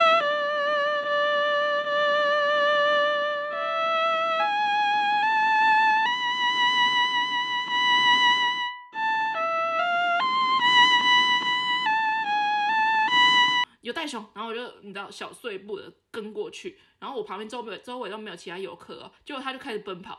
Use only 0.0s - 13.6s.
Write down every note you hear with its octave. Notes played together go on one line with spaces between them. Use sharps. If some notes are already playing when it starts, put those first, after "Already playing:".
Already playing: E5
D5
D5
D5
E5
G#5
A5
B5
B5
A5
E5
F5
C6
B5
B5
B5
A5
G#5
A5
B5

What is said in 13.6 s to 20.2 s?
有袋熊，然后我就你知道小碎步的跟过去，然后我旁边周围周围都没有其他游客哦，结果他就开始奔跑。